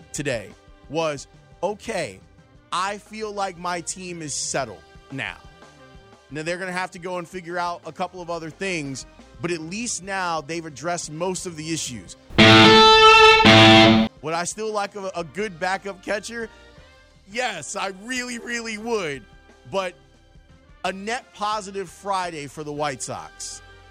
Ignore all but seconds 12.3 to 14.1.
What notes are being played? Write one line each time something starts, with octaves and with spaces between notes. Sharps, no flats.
A2
A4
A2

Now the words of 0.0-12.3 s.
today was okay, I feel like my team is settled now. Now they're going to have to go and figure out a couple of other things, but at least now they've addressed most of the issues.